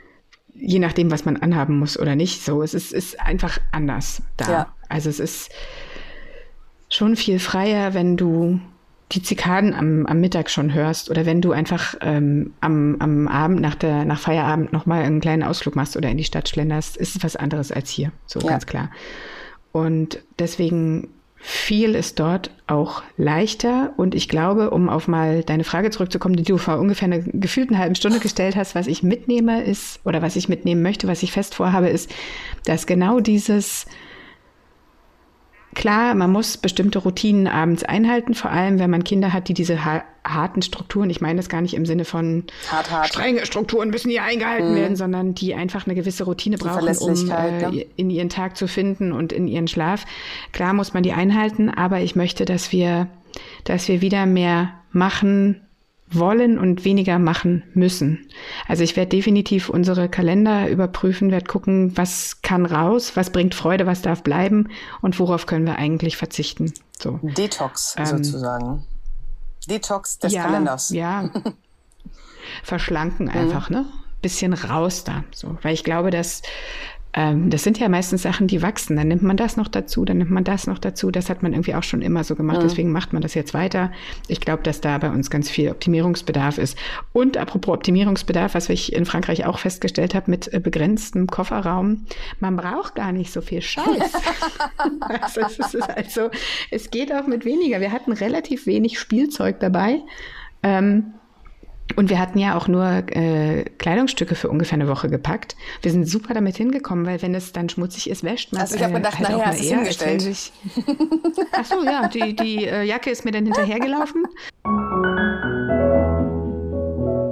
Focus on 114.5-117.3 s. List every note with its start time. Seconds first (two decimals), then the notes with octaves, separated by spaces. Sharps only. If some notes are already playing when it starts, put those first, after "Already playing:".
114.65 C#2 C#6
114.78 E6
114.91 F#3 C#6
115.04 F#6
115.17 C#2 G#6
115.42 B2 F#6
115.68 E2 E5
115.80 C#5
115.90 E2 E5
116.20 E2
116.47 E2
116.72 E2 C#5
116.98 B2 C#5
117.06 E5
117.14 C#5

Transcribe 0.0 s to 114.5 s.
je nachdem, was man anhaben muss oder nicht, so es ist, ist einfach anders da. Ja. Also es ist schon viel freier, wenn du die Zikaden am, am Mittag schon hörst oder wenn du einfach ähm, am, am Abend nach der nach Feierabend nochmal einen kleinen Ausflug machst oder in die Stadt schlenderst, ist es was anderes als hier, so ja. ganz klar. Und deswegen viel ist dort auch leichter. Und ich glaube, um auf mal deine Frage zurückzukommen, die du vor ungefähr einer gefühlten halben Stunde gestellt hast, was ich mitnehme ist, oder was ich mitnehmen möchte, was ich fest vorhabe, ist, dass genau dieses Klar, man muss bestimmte Routinen abends einhalten, vor allem wenn man Kinder hat, die diese ha harten Strukturen, ich meine das gar nicht im Sinne von hart, hart. strenge Strukturen müssen hier eingehalten mhm. werden, sondern die einfach eine gewisse Routine die brauchen, um äh, ne? in ihren Tag zu finden und in ihren Schlaf. Klar muss man die einhalten, aber ich möchte, dass wir, dass wir wieder mehr machen, wollen und weniger machen müssen. Also ich werde definitiv unsere Kalender überprüfen, werde gucken, was kann raus, was bringt Freude, was darf bleiben und worauf können wir eigentlich verzichten. So. Detox ähm, sozusagen. Detox des ja, Kalenders. Ja. Verschlanken einfach, mhm. ne? Bisschen raus da. So. Weil ich glaube, dass ähm, das sind ja meistens Sachen, die wachsen. Dann nimmt man das noch dazu, dann nimmt man das noch dazu. Das hat man irgendwie auch schon immer so gemacht. Mhm. Deswegen macht man das jetzt weiter. Ich glaube, dass da bei uns ganz viel Optimierungsbedarf ist. Und apropos Optimierungsbedarf, was ich in Frankreich auch festgestellt habe mit äh, begrenztem Kofferraum, man braucht gar nicht so viel Scheiß. also, es ist also, es geht auch mit weniger. Wir hatten relativ wenig Spielzeug dabei. Ähm, und wir hatten ja auch nur äh, Kleidungsstücke für ungefähr eine Woche gepackt. Wir sind super damit hingekommen, weil wenn es dann schmutzig ist, wäscht man es. Also ich habe gedacht, halt nachher hast du es hingestellt. Sich, ach so, ja, die, die äh, Jacke ist mir dann hinterhergelaufen.